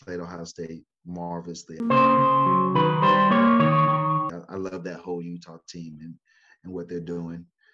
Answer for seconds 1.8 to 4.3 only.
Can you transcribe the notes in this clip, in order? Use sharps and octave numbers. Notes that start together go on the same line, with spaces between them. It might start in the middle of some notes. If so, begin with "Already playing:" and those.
Already playing: A#3
C#3 C5
C#3
F#3
D#3 B4
G3 C5
A#3 C#5
D#3 C#5
D#3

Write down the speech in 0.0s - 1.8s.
Played Ohio State marvelously.